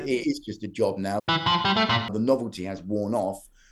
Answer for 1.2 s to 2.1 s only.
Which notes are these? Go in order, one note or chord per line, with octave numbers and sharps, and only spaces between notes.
E3
F3
G3
A3
A#2